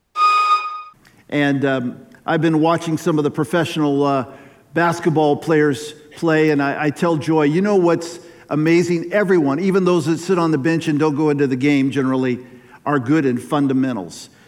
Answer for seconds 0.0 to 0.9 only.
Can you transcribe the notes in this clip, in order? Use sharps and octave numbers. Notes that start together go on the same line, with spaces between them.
D#6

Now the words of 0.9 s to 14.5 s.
And um, I've been watching some of the professional uh, basketball players play, and I, I tell Joy, you know what's amazing? Everyone, even those that sit on the bench and don't go into the game generally, are good in fundamentals.